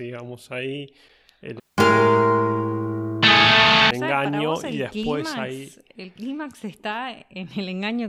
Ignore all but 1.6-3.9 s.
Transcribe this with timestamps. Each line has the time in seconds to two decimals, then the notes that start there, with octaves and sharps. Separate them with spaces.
1.78 A2 G#3 G4 A#4
3.24 A3 G#4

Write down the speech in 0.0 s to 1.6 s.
digamos, ahí. El